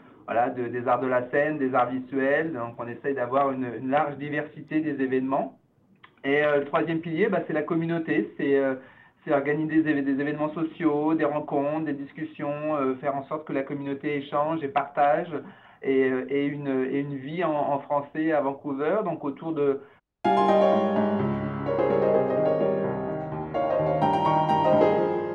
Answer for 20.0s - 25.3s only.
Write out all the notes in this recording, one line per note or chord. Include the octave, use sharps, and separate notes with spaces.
G3 F5 G#5
G#5 C6
G3 D#5 G5
C#5 F5
G#2
G#2
C#2
C#3
C#3 A#4 C#5
G#4 C5
G3 A#4 C#5
C5 D#5
C3 G#4 C5
C5 D#5
D#3
A#4 C#5
G3 A#4 C#5
C2
D#3
D#2
D#3 C#5 F5
C5 D#5
D#2
C#5 F5
G2 G5 A#5
G5 A#5
D#3 A#5 C#6
G2 G5 A#5
C5 D#5
G2
G#4 C5
F3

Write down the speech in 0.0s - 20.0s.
voilà, des arts de la scène, des arts visuels. Donc on essaye d'avoir une, large diversité des événements. Et euh, le troisième pilier, bah, c'est la communauté. C'est euh, organiser des, événements sociaux, des rencontres, des discussions, euh, faire en sorte que la communauté échange et partage et, une, vie en, français à Vancouver, donc autour de,